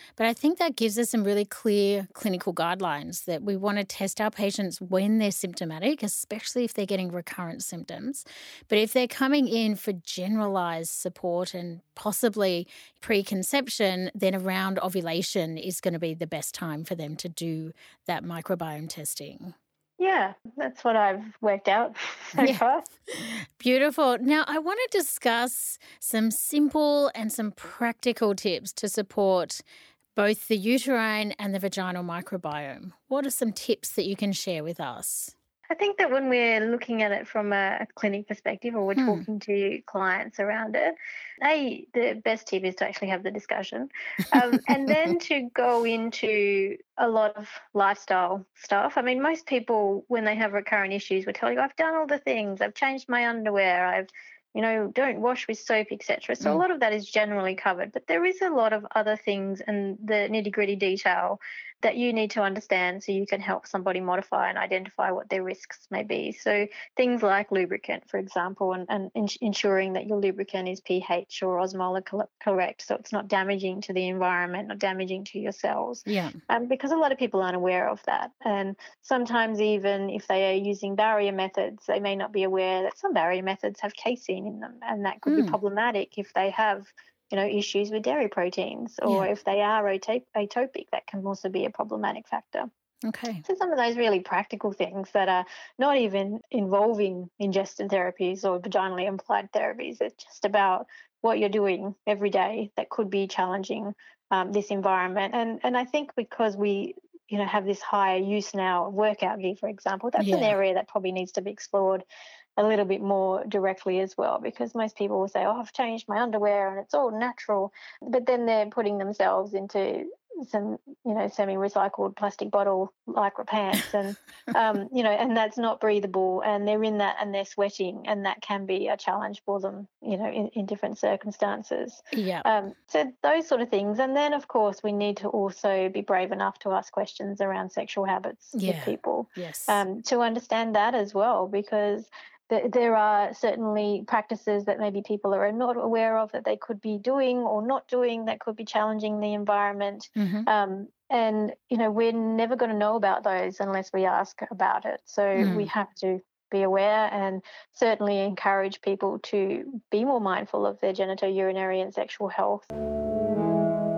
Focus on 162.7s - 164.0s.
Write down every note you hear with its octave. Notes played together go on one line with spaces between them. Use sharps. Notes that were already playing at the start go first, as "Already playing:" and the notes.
Already playing: D2 A3
G#2
A3
E3 G#3
G#3
E3